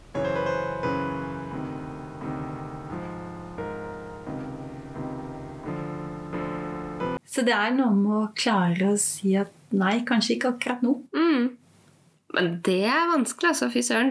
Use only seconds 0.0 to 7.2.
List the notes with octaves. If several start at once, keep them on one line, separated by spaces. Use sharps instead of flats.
F#2 C#3 E3 C#5
C5
B4
C5
F#2 C#3 E3 B4
D2 C3 D#3
D2 C3 D#3
G#2 F3
G#2 F3 A#4
C#2 C3 D#3
C#2 C3 D#3
D2 D3 F3
D2 D3 F3
C3 F3 B4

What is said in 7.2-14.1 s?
Så det er noe med å klare å si at nei, kanskje ikke akkurat nå. Mm. Men det er vanskelig, altså, fy søren.